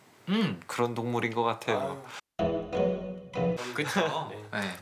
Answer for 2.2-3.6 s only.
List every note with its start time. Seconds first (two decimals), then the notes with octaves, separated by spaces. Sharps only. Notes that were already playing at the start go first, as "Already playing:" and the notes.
2.39 E2 G#2 E3
2.73 F#3 G#3 B3
3.34 A#1 B3 B5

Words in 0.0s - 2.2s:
음, 그런 동물인 것 같아요.